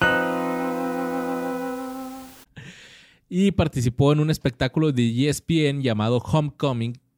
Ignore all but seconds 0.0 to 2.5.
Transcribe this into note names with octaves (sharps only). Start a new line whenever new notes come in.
F3 C4 D#4 B4 F#6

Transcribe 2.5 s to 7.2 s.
y participó en un espectáculo de ESPN llamado Homecoming